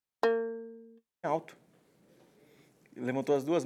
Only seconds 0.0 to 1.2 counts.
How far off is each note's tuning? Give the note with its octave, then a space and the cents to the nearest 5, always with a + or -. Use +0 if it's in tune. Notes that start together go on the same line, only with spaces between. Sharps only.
A#3 -35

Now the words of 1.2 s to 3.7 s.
alto levantou as duas